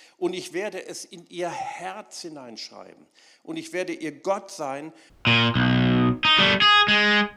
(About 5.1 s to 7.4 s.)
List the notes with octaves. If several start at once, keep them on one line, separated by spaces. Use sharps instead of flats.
A#2
B1
D#4
G3 A3
G#4
G#3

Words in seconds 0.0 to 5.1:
und ich werde es in ihr Herz hineinschreiben. Und ich werde ihr Gott sein